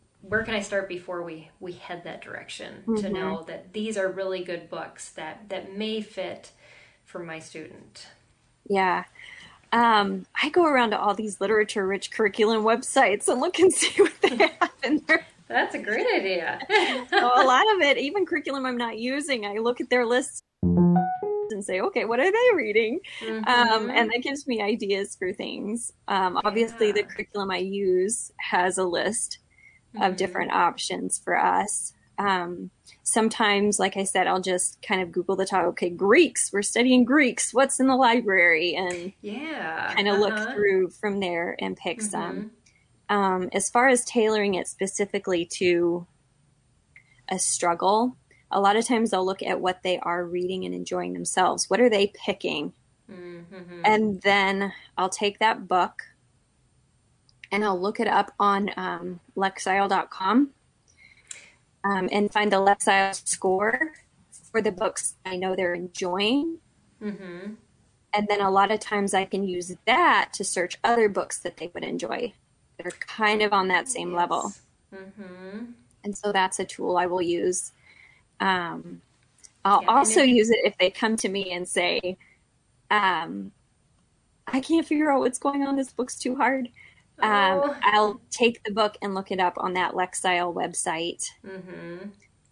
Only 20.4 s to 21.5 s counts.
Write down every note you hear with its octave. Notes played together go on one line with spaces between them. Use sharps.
F2
F3
F#5
G#4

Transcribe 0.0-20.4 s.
where can I start before we we head that direction to Mhm. know that these are really good books that that may fit for my student? Yeah. Um, I go around to all these literature rich curriculum websites and look and see what they have in there. That's a great idea. So a lot of it, even curriculum I'm not using, I look at their lists